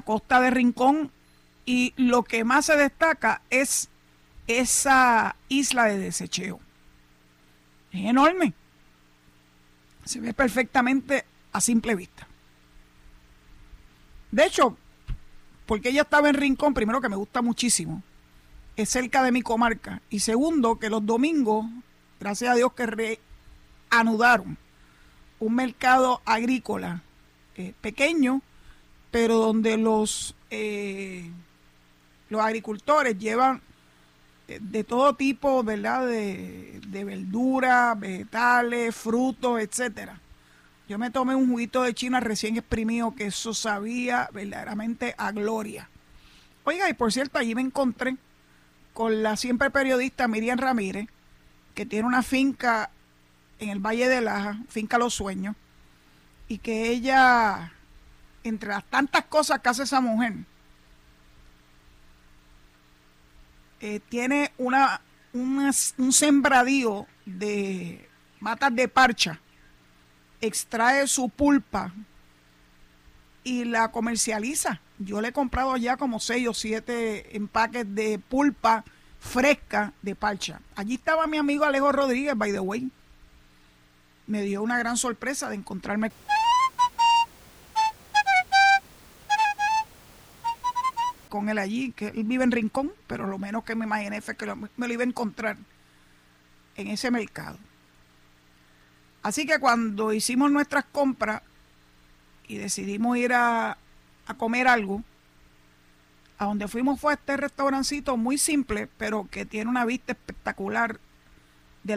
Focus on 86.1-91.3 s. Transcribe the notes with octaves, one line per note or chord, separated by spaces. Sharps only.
G#5
A5
A#5
B5
C6
B5
A#5
A5
G#5
G5
F#5
G5
G#5
A5
G#5
G#5
A5
A#5
B5
B5
C6
A#5
B5